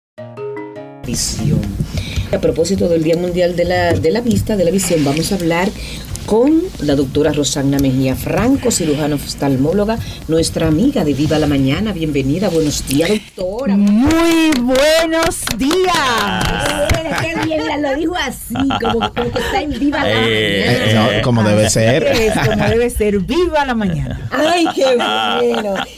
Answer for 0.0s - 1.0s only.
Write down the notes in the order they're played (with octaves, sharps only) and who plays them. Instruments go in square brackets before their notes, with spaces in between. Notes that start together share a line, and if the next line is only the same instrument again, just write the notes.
[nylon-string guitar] A#2 [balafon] D#5
[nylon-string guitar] C3 [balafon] G#4
[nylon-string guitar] C3 [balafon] D#4
[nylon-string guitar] C#3 [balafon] D#5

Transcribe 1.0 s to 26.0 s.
visión. A propósito del Día Mundial de la, de la Vista, de la Visión, vamos a hablar con la doctora Rosana Mejía Franco, cirujano oftalmóloga, nuestra amiga de Viva la Mañana. Bienvenida, buenos días, doctora. Muy buenos días. qué bien, lo dijo así, como, que está en Viva la eh, Mañana. como debe ser. Es, como debe ser, Viva la Mañana. Ay, qué bueno,